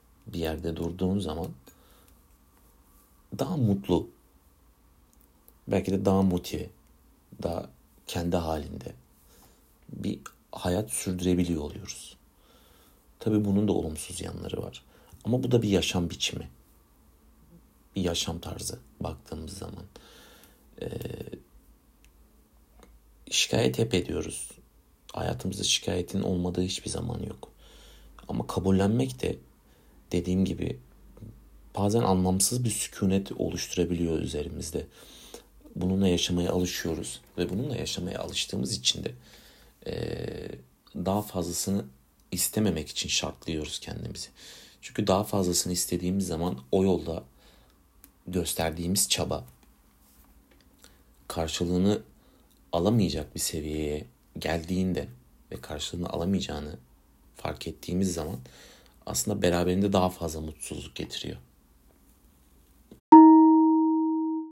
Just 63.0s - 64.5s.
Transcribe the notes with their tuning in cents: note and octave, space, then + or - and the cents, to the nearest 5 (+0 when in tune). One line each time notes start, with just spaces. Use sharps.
D#4 +45 A#5 +0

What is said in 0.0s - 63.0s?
bir yerde durduğun zaman daha mutlu belki de daha motive daha kendi halinde bir hayat sürdürebiliyor oluyoruz. Tabi bunun da olumsuz yanları var. Ama bu da bir yaşam biçimi. Bir yaşam tarzı baktığımız zaman. Ee, şikayet hep ediyoruz. Hayatımızda şikayetin olmadığı hiçbir zaman yok. Ama kabullenmek de dediğim gibi bazen anlamsız bir sükunet oluşturabiliyor üzerimizde. Bununla yaşamaya alışıyoruz ve bununla yaşamaya alıştığımız için de daha fazlasını istememek için şartlıyoruz kendimizi. Çünkü daha fazlasını istediğimiz zaman o yolda gösterdiğimiz çaba karşılığını alamayacak bir seviyeye geldiğinde ve karşılığını alamayacağını fark ettiğimiz zaman aslında beraberinde daha fazla mutsuzluk getiriyor.